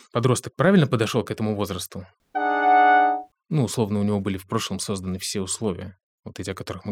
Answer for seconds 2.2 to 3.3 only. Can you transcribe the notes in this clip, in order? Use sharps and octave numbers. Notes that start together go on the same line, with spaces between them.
D4 D#4 G#4 F#5